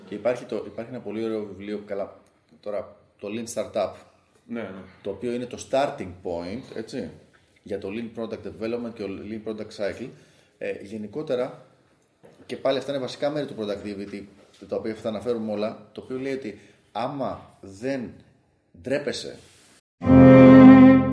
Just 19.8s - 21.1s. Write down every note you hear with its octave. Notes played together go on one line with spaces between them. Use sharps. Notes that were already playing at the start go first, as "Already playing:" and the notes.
F2 C3 G#3 C4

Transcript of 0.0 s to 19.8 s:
Και υπάρχει, το, υπάρχει ένα πολύ ωραίο βιβλίο, καλά, τώρα, το Lean Startup, Ναι, ναι. το οποίο είναι το starting point, έτσι, για το Lean Product Development και το Lean Product Cycle. Ε, γενικότερα, και πάλι αυτά είναι βασικά μέρη του productivity, τα οποία θα αναφέρουμε όλα, το οποίο λέει ότι άμα δεν ντρέπεσαι